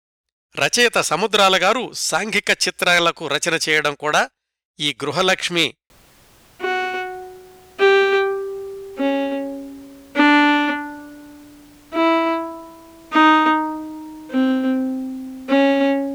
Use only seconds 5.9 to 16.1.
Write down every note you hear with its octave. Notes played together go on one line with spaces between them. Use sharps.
F#4
G4
C#4
D4
E4
D#4
C4
C#4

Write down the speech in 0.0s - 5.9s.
రచయిత సముద్రాల గారు సాంఘిక చిత్రాలకు రచన చేయడం కూడా ఈ గృహలక్ష్మి